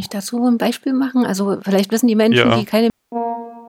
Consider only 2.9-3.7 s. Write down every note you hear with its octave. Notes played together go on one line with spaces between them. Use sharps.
A#3